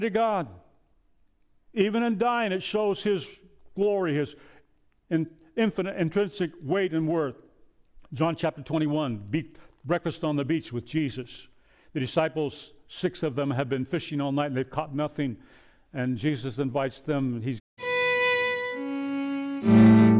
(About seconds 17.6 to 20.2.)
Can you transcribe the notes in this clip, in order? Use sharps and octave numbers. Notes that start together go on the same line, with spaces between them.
B4
C#4
A2 G3 A3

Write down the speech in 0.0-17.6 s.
to God. Even in dying, it shows his glory, his infinite intrinsic weight and worth. John chapter 21, breakfast on the beach with Jesus. The disciples, six of them, have been fishing all night and they've caught nothing. And Jesus invites them, he's